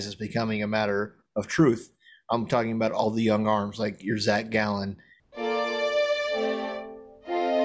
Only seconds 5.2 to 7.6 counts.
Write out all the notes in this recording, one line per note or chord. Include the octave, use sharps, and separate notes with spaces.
A#3 F4 A4 D5
A3 C4 G4
C4 F4 A4 D#5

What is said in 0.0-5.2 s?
It's becoming a matter of truth. I'm talking about all the young arms like your Zach Gallen